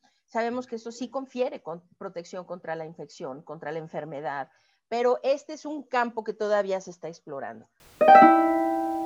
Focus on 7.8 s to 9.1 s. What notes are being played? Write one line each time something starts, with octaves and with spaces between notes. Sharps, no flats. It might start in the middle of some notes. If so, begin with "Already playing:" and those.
D#5
G5
E5
E4